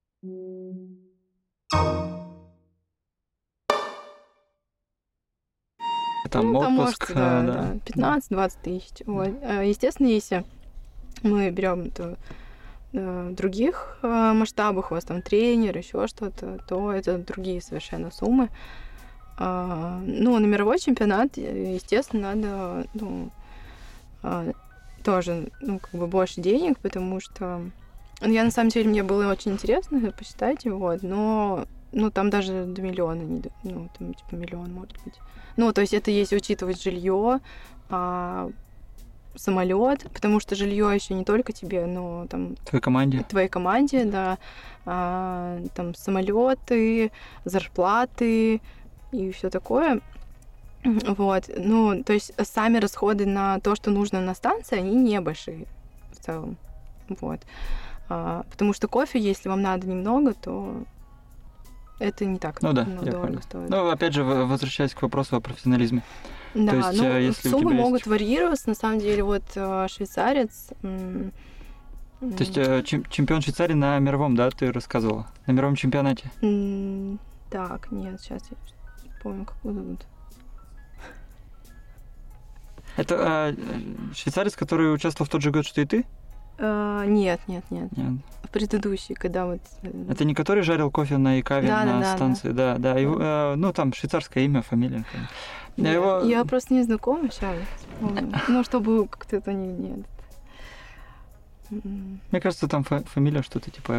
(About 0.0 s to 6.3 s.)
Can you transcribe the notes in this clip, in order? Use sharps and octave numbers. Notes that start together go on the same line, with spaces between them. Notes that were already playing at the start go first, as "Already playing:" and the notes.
F#3
F2 D#3 D#4 C#6 D#6 E7
D5
A#5